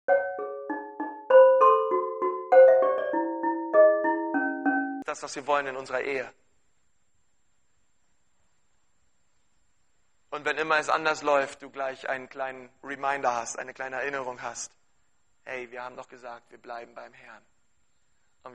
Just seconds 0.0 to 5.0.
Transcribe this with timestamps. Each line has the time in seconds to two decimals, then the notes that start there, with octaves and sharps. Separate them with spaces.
0.08 C#5 F#5
0.39 G#4
0.70 D#4
1.00 D#4
1.30 C5 B5
1.61 A4 C6
1.91 F#4
2.22 F#4
2.52 C5 F#5
2.68 E5
2.82 G4 D5
2.98 D5
3.13 E4
3.43 E4
3.74 G#4 D#5
4.04 E4
4.34 C#4
4.65 C#4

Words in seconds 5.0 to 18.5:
ist das, was wir wollen in unserer Ehe. Und wenn immer es anders läuft, du gleich einen kleinen Reminder hast, eine kleine Erinnerung hast. Hey, wir haben doch gesagt, wir bleiben beim Herrn. Und